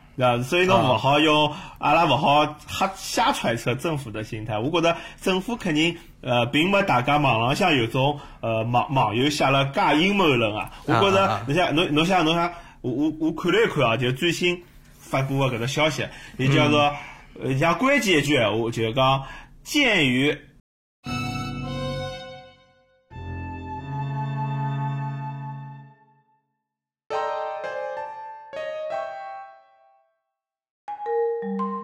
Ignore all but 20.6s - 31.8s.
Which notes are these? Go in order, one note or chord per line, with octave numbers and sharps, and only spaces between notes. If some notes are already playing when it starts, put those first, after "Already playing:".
F#1 A2 C3 B3 F#5 E6
C5 F#5
F1 A5
C#3 A3
A4 D5 D#5 G5 A#5 C6
C5 D5 G#5
A5
C#5 D#5
E5 G5 C#6
G#5
A#4
G3
C6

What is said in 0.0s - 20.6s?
对吧？所以侬勿好用，阿拉勿好瞎瞎揣测政府的心态。我觉得政府肯定呃，并没大家网浪向有种呃网网友写了介阴谋论啊。我觉得侬像侬侬像侬像我我我看了一看啊，就最新发布的搿个消息，也叫做呃像关键一句闲话，就是讲鉴于